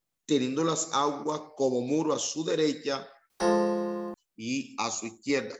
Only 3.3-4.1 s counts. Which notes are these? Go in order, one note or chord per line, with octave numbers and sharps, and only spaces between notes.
F3 G#3 A4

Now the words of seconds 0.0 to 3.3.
teniendo las aguas como muro a su derecha